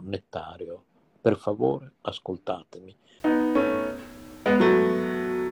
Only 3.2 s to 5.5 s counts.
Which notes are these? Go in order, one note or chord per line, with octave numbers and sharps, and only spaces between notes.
B3 D#4
A3 C#4
G#3 B3
F#3 A3